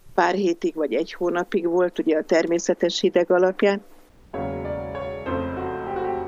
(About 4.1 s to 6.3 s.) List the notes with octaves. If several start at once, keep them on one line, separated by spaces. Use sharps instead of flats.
E1 E2 C#3 F#3 A#3 C#5
D5
C#5
F1 F2 C#3 C5
F#4
G4
F#4
G4